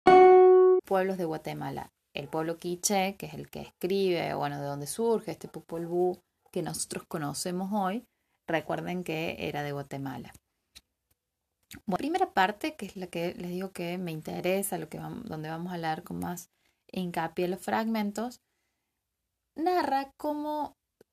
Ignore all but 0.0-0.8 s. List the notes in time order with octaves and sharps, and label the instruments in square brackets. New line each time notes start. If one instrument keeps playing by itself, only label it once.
[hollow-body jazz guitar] F#4